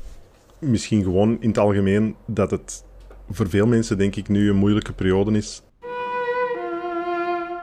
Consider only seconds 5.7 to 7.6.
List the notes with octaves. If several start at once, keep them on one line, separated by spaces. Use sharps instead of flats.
B4
F4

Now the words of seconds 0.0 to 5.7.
Misschien gewoon in het algemeen dat het voor veel mensen, denk ik, nu een moeilijke periode is.